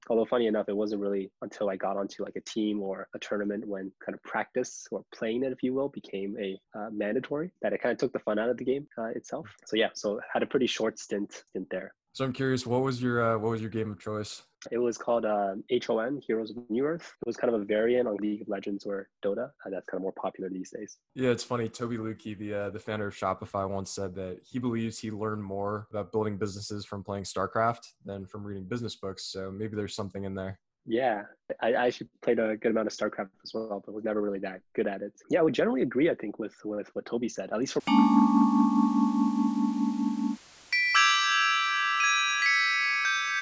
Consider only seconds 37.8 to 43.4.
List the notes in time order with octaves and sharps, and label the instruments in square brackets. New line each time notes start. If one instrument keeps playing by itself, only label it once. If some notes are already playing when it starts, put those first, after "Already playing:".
[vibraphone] G#3 A#3 C#4 D4 A5 C#6
[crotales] B6 D7
D6 E6 G6 G#6 D7 F7
G#6 D#7
B6 C#7
G6